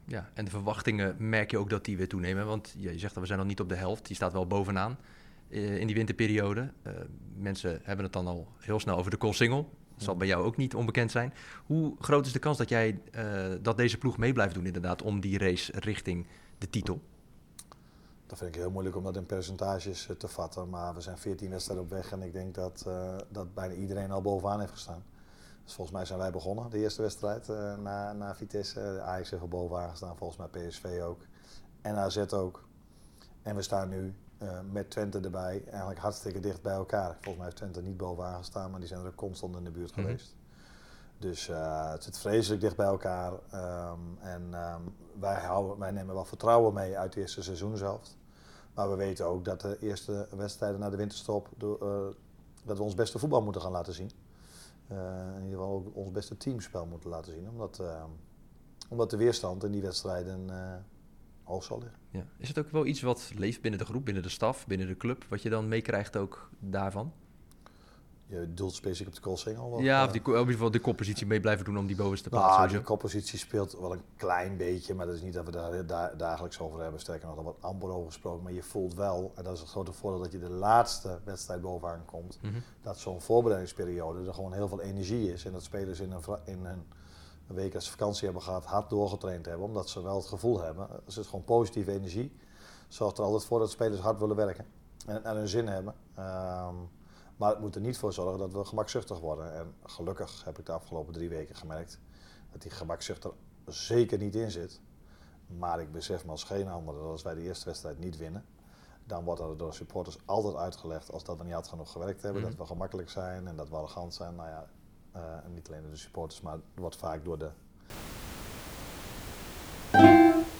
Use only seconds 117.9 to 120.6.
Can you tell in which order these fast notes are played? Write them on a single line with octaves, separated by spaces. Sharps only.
G5 E4 F4